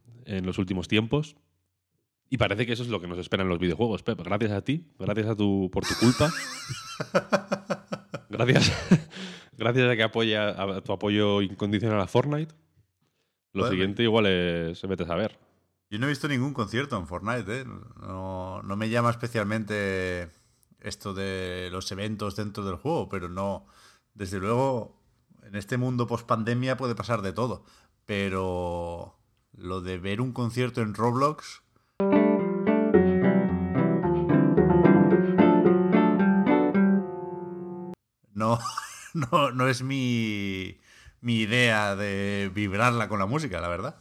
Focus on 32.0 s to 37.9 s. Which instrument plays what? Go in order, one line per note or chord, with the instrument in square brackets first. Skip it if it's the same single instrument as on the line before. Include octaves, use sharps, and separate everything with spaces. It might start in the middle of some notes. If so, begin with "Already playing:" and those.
Already playing: [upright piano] G3
[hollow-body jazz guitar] A3 D4
F3
A3 D4
[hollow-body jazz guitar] F2 [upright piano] F#3
[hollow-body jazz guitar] C3 E3 G3
F2
C3 E3 G3
[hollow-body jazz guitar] D#2 [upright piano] F3
[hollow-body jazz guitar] D3 G3 C4 [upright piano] E3
[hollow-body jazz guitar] D#2 [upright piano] F#3
[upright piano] F3
[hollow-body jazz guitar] D3 G3 C4 [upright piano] E3
[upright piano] F3
[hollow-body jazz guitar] F3 [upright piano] F#3
[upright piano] F3 [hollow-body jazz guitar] A3 D4 F4 A4
[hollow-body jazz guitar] F3 [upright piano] F#3
[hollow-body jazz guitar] A3 D4 F4 A4
G3
B3 D4 F#4 A4
G3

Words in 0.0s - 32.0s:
en los últimos tiempos. Y parece que eso es lo que nos esperan los videojuegos, Pep. Gracias a ti, gracias a tu por tu culpa. gracias, gracias a que apoya a tu apoyo incondicional a Fortnite. Lo siguiente igual es vete a saber. Yo no he visto ningún concierto en Fortnite, ¿eh? No, no me llama especialmente esto de los eventos dentro del juego, pero no. Desde luego, en este mundo post pandemia puede pasar de todo. Pero lo de ver un concierto en Roblox